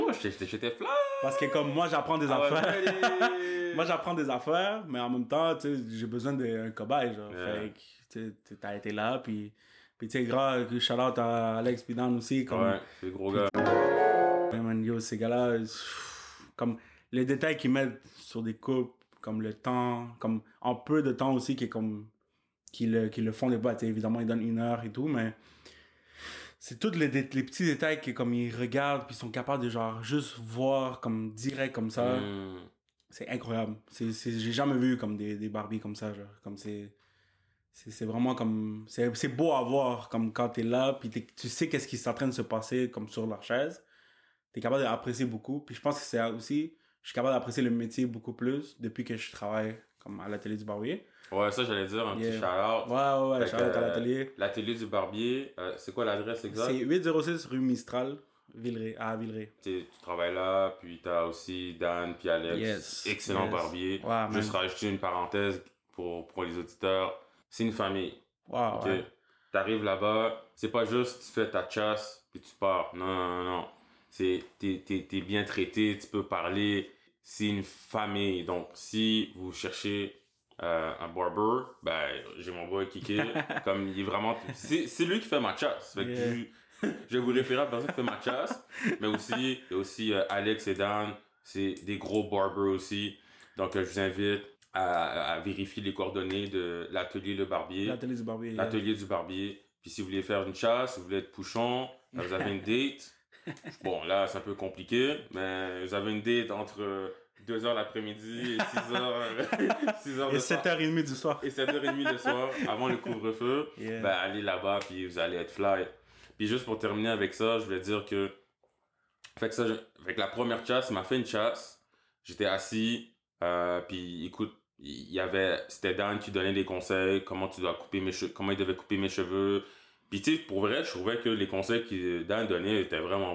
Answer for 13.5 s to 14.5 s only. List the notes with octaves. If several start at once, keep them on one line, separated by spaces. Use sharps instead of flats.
G#2 C#3 G3 B3 E4 G#5
C#3 F3 F4 A#4 B4
D4 G#4 C#5
A3 F#5
F3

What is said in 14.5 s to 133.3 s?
man, yo, ces gars-là, comme, les détails qu'ils mettent sur des coupes, comme le temps, comme, en peu de temps aussi, qui est comme, qui le, qui le font des boîtes, évidemment, ils donnent une heure et tout, mais, c'est tous les, petits détails que, comme, ils regardent, puis ils sont capables de, genre, juste voir, comme, direct comme ça. Hmm. C'est incroyable. C'est, j'ai jamais vu comme des, des Barbies comme ça, genre. Comme c'est, c'est, vraiment comme, c'est, beau à voir, comme quand t'es là, puis tu sais qu'est-ce qui est en train de se passer, comme sur leur chaise. T'es capable d'apprécier beaucoup. Puis je pense que c'est aussi, je suis capable d'apprécier le métier beaucoup plus depuis que je travaille, comme à l'atelier du barbier. Ouais, ça j'allais dire, un Yeah. petit shout-out. Ouais, ouais, ouais, Fait shout out que, à l'atelier. L'atelier du barbier, euh, c'est quoi l'adresse exacte? C'est 806 rue Mistral, Villeray, à Villeray. Tu sais, tu travailles là, puis t'as aussi Dan puis Alex, Yes, excellent yes. barbier. Man. Juste rajouter une parenthèse pour, pour les auditeurs. C'est une famille. Wow, ok? ouais. T'arrives là-bas, c'est pas juste tu fais ta chasse puis tu pars. Non, non, non, non. C'est, t'es, t'es, t'es bien traité, tu peux parler. C'est une famille. Donc, si vous cherchez euh, un barber, ben, j'ai mon boy Kiki. comme il est vraiment, c'est, c'est lui qui fait ma chasse. Fait que Yeah. je, je vais vous référer à la personne qui fait ma chasse. Mais aussi, il y a aussi euh, Alex et Dan. C'est des gros barbers aussi. Donc, euh, je vous invite à, à vérifier les coordonnées de l'atelier Le Barbier L'atelier du barbier. yeah. l'atelier du barbier. Puis si vous voulez faire une chasse, si vous voulez être pouchon, euh, vous avez une date, bon, là, c'est un peu compliqué, mais j'avais une date entre 2h l'après-midi et 6h, 6 heures Et le soir. 7h30 du soir. Et 7h30 le soir, avant le couvre-feu, Yeah. ben, allez là-bas, puis vous allez être fly. Puis juste pour terminer avec ça, je voulais dire que, fait que ça, je- fait que la première chasse, m'a fait une chasse. J'étais assis, euh, puis écoute, il y avait, c'était Dan qui donnait des conseils, comment tu dois couper mes cheveux, comment il devait couper mes cheveux. Puis tu sais, pour vrai, je trouvais que les conseils que Dan donnait étaient vraiment